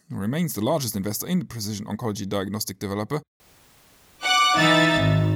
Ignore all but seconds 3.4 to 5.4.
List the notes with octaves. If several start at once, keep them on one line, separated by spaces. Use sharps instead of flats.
F#5 D6 F#6
E3 D#4 E5 A6
G#1